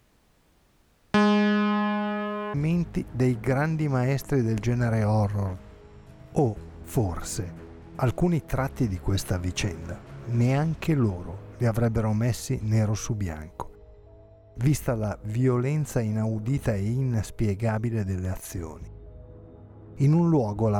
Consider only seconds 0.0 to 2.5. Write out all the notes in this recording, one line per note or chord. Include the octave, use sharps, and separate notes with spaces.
G#3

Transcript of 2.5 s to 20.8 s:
menti dei grandi maestri del genere horror, o forse alcuni tratti di questa vicenda, neanche loro li avrebbero messi nero su bianco, vista la violenza inaudita e inspiegabile delle azioni. In un luogo, la